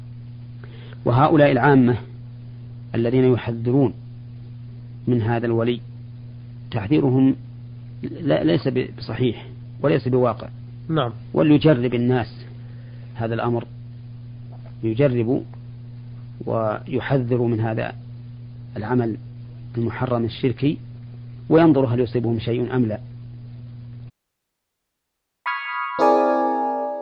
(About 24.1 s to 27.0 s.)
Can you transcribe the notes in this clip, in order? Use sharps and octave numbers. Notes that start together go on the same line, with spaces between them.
B5 C#6 D#6 F6 G#6
C4 E4 G#4 A#4 D5 G#5